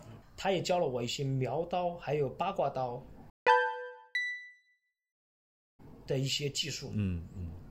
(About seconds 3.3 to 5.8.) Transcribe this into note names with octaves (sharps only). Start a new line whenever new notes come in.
B4 A5 G6
B6